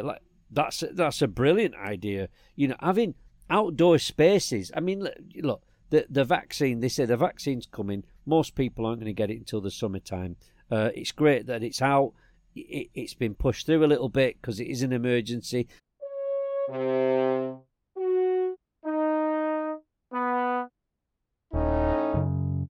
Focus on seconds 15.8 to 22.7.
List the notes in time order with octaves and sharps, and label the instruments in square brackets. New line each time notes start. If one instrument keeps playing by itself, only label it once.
[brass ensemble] C#5
C3
F#4
[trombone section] D#4
B3
[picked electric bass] D#1 [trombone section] A2 C#4 D#4
[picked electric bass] F#2 C#3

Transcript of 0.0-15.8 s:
Like that's that's a brilliant idea. You know, having outdoor spaces. I mean, look, look the the vaccine. They say the vaccine's coming. Most people aren't going to get it until the summertime. Uh, it's great that it's out. It, it's been pushed through a little bit because it is an emergency.